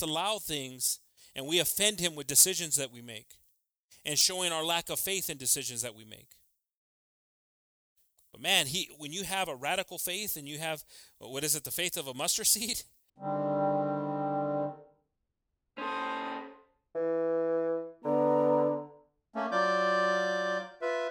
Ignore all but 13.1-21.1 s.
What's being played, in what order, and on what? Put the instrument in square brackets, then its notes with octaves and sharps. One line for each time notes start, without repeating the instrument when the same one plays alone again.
[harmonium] D3 D#3 G3 C4
[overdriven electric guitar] C#4 A4 [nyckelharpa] C5 D#6
[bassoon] E3
[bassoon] D3 [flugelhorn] B3 [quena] A#5
[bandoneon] A3 A#3 C#4
F#3 F4 D5 D6 G6
F4 B4 E5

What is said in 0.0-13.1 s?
allow things and we offend him with decisions that we make and showing our lack of faith in decisions that we make but man he when you have a radical faith and you have what is it the faith of a mustard seed